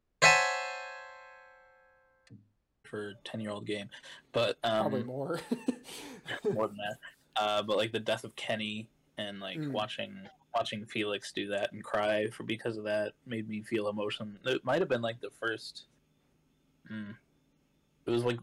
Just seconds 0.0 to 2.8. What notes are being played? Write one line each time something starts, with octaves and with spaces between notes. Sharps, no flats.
C5 C#5 E5 F#5 G#5 A5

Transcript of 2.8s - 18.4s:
for ten year old game, but um, probably more more than that. Uh, but like the death of Kenny and like mm. watching watching Felix do that and cry for because of that made me feel emotion. It might have been like the first. Mm, it was like